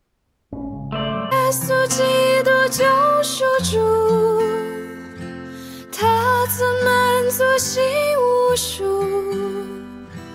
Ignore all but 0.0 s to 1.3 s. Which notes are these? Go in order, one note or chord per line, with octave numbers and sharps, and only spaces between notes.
G#1 A2 C#4
G#1 C#3 G#3
A3 C5 D5
F#3 G3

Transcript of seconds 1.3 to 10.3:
稣基督救赎主，他曾满足心无数，